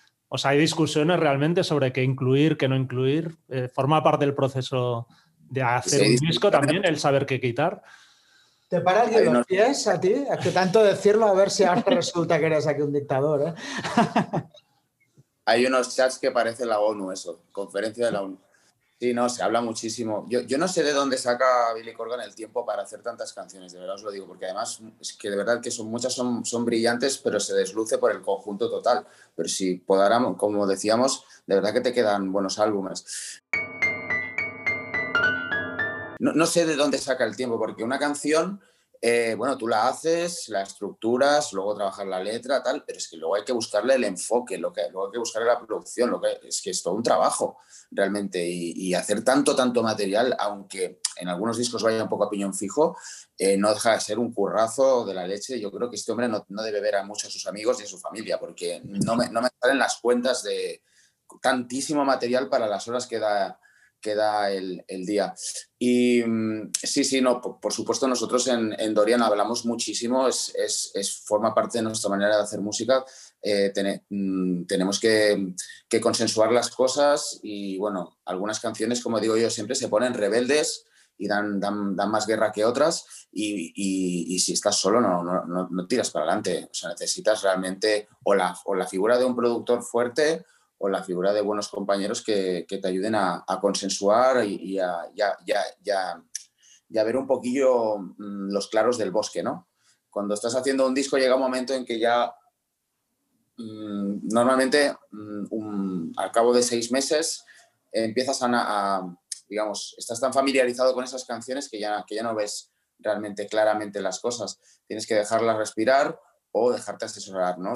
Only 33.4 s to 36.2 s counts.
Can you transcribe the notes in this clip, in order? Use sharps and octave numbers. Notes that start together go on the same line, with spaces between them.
C#7
C7
B6
C#7
C7
B6
F6
F#6
G#6
A6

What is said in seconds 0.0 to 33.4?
o sea, hay discusiones realmente sobre qué incluir, qué no incluir. Eh, ¿Forma parte del proceso de hacer un disco también, el saber qué quitar? ¿Te para alguien los pies a ti? Es que tanto decirlo a ver si ahora resulta que eres aquí un dictador. ¿eh? Hay unos chats que parece la ONU, eso, conferencia de la ONU. Sí, no, se habla muchísimo. Yo, yo no sé de dónde saca Billy Corgan el tiempo para hacer tantas canciones, de verdad os lo digo, porque además es que de verdad que son muchas son, son brillantes, pero se desluce por el conjunto total. Pero si podáramos, como decíamos, de verdad que te quedan buenos álbumes.